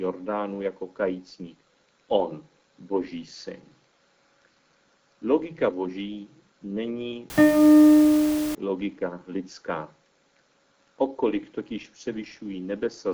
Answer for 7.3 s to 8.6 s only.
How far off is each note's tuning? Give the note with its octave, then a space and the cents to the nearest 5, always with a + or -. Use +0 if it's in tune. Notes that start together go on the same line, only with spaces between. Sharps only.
D#4 -45